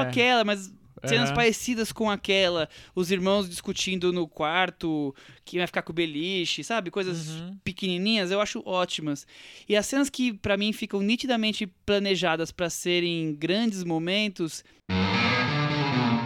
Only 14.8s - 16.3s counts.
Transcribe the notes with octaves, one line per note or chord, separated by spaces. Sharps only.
F#2
G2
A#2
B2
D3
D3
C#3
B2
A#2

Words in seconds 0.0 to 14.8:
aquela, mas cenas Aham. parecidas com aquela. Os irmãos discutindo no quarto, quem vai ficar com o beliche, sabe? Coisas Uhum. pequenininhas, eu acho ótimas. E as cenas que pra mim ficam nitidamente planejadas pra serem grandes momentos,